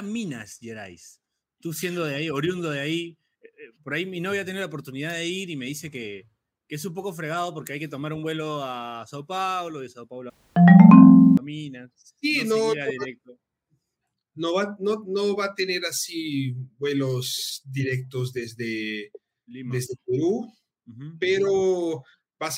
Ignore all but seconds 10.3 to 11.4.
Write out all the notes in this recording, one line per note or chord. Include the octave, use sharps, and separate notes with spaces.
F3
G3
A3
C4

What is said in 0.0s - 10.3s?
Minas Gerais? Tú siendo de ahí, oriundo de ahí, eh, eh, por ahí mi novia ha tenido la oportunidad de ir y me dice que, que es un poco fregado porque hay que tomar un vuelo a Sao Paulo, de Sao Paulo